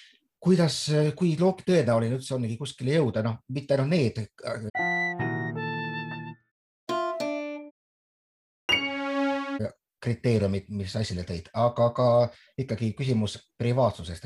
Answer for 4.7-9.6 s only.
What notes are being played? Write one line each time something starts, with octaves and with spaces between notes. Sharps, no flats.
F3 F5 F#5 B6
C2 A#2 D#3 E3 F#4 A#6
A4 A5
A6
F4 E5
D4
C#4 C#7 F7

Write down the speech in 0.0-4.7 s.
kuidas, kui tõenäoline üldse ongi kuskile jõuda, noh, mitte ainult need